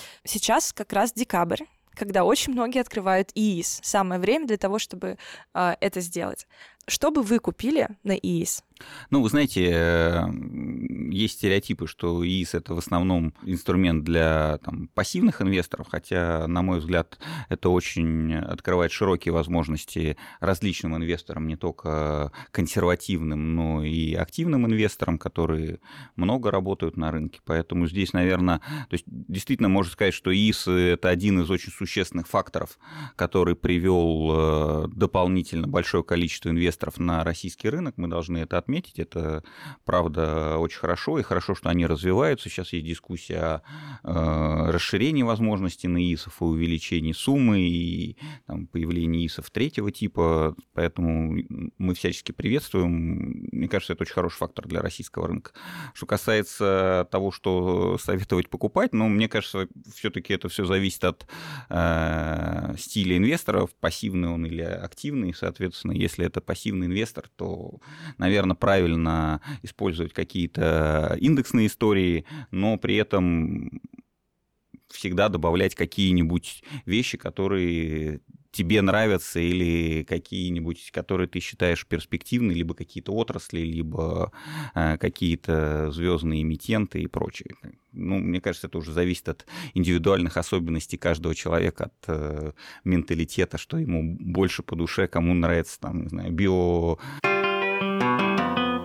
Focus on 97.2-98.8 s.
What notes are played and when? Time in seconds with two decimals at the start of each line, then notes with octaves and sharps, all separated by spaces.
97.24 G3 F4
97.44 F4
97.62 B4
97.81 G3
98.00 B2 B3
98.19 A2 G3
98.38 F2 B3
98.57 B3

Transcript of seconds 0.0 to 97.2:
Сейчас как раз декабрь, когда очень многие открывают ИИС. Самое время для того, чтобы э, это сделать. Что бы вы купили на ИИС? Ну, вы знаете, э, есть стереотипы, что ИИС– это в основном инструмент для там, пассивных инвесторов, хотя, на мой взгляд, это очень открывает широкие возможности различным инвесторам, не только консервативным, но и активным инвесторам, которые много работают на рынке. Поэтому здесь, наверное, то есть действительно можно сказать, что ИИС– это один из очень существенных факторов, который привел э, дополнительно большое количество инвесторов на российский рынок. Мы должны это отметить отметить. Это, правда, очень хорошо, и хорошо, что они развиваются. Сейчас есть дискуссия о э, расширении возможностей на ИСов, и увеличении суммы, и там, появлении ИСов третьего типа, поэтому мы всячески приветствуем. Мне кажется, это очень хороший фактор для российского рынка. Что касается того, что советовать покупать, ну, мне кажется, все-таки это все зависит от э, стиля инвесторов, пассивный он или активный, соответственно, если это пассивный инвестор, то, наверное, правильно использовать какие-то индексные истории, но при этом всегда добавлять какие-нибудь вещи, которые тебе нравятся или какие-нибудь, которые ты считаешь перспективные, либо какие-то отрасли, либо э, какие-то звездные эмитенты и прочее. Ну, мне кажется, это уже зависит от индивидуальных особенностей каждого человека, от э, менталитета, что ему больше по душе, кому нравится там, не знаю, био,